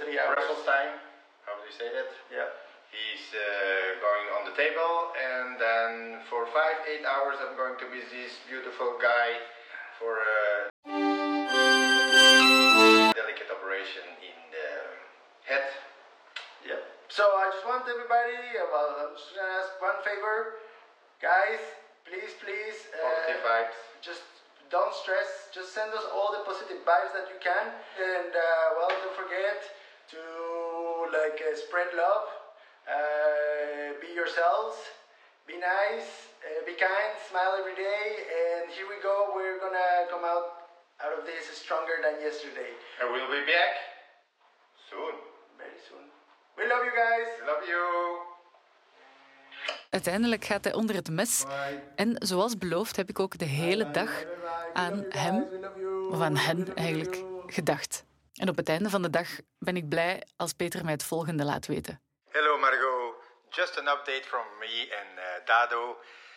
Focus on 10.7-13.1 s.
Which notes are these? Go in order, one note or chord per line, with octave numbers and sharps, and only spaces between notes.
D4 G4
C4 G4 G6
C4 G4 G6
E6
A3 E4 A4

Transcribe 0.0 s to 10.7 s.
three hours. Brussels time. How do you say that? Yeah. He's uh, going on the table, and then for five, eight hours, I'm going to be this beautiful guy for a